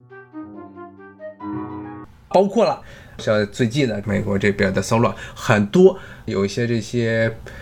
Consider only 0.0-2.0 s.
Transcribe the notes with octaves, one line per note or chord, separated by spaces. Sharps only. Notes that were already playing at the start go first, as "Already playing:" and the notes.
Already playing: B2
G4
D#4
G#2
G2 F4
F4
G4
D#5
G#2 B5
B2 B5
G#2
B5
G#5